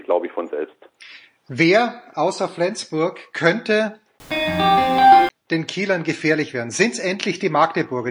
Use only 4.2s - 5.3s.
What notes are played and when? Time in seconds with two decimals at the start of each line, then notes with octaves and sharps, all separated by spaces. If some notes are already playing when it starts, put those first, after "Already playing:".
4.31 D#4
4.48 F2
4.60 G4
4.78 C4
4.98 G5
5.12 F4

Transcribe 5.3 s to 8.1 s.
den Kielern gefährlich werden? Sind es endlich die Magdeburger,